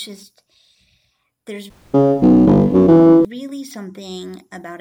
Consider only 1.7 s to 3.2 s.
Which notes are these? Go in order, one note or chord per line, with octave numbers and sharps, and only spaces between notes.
C#3
B1
G1
F#2
E3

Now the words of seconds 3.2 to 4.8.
really something about